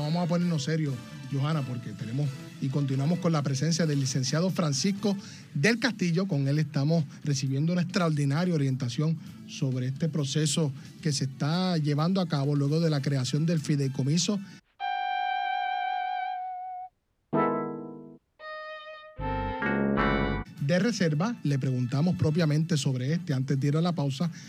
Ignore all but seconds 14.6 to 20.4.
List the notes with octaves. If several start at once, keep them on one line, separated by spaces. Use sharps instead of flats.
F#5 G5
D#3 G#3 B3 E4 A4
D#5
G1 C4 A4 A#4
C#2 G#3 A#3 F#4
G1 E3 A3 C4 F#5 B5 D6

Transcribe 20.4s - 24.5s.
de reserva. Le preguntamos propiamente sobre este antes de ir a la pausa,